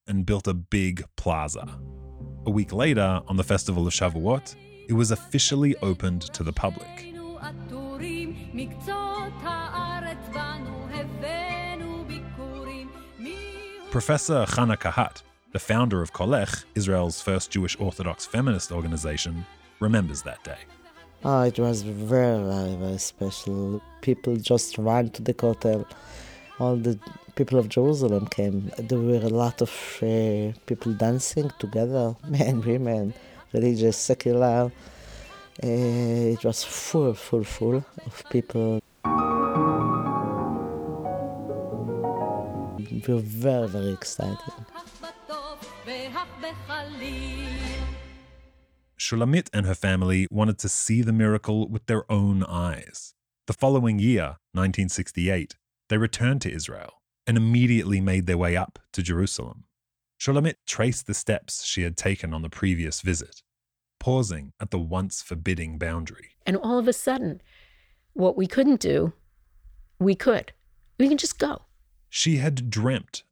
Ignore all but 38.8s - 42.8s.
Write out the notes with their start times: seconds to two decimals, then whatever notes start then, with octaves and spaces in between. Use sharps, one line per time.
39.05 D#2 C#6
39.18 A#3 D#6
39.31 C#6
39.38 C#4
39.43 D#6
39.55 D#3 C#6
39.68 A#1 D#6
39.81 C#6
39.88 F#3
39.93 D#6
40.05 C#4 G#5 C#6
40.22 G#2
40.37 D#2
40.55 A#3
40.71 D#2
40.87 D#3
41.05 G#2 C#5 F#5
41.21 C#4
41.38 G#2
41.49 G#4 C#5
41.55 F#3
41.72 A#1 G#4
41.88 F#3 A#4
42.04 C#4 F#5 A#5
42.16 A#5
42.21 G#2 D#5 G#5
42.38 F#1
42.54 C#3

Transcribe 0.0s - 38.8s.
and built a big plaza. A week later, on the festival of Shavuot, it was officially opened to the public. Professor Chana Kehat, the founder of Kolech, Israel's first Jewish Orthodox feminist organization, remembers that day. Oh, it was very, very, very special. People just ran to the Kotel. All the people of Jerusalem came. There were a lot of uh, people dancing together, men, women, religious, secular. Uh, it was full, full, full of people.